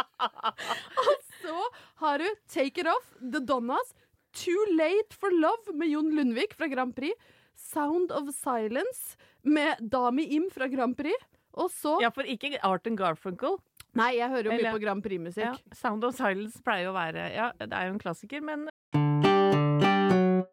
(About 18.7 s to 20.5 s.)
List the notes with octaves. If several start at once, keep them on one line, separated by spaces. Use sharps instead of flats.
D3
G3 D4 G4
D3
G3 D4 G4
F#3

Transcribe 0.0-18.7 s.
Og så har du Take It Off, The Donnas, Too Late for Love med Jon Lundvik fra Grand Prix, Sound of Silence med Dami Im fra Grand Prix, og så Ja, for ikke Art and Garfunkel. Nei, jeg hører jo Eller- mye på Grand Prix-musikk. Ja, Sound of Silence pleier jo å være Ja, det er jo en klassiker, men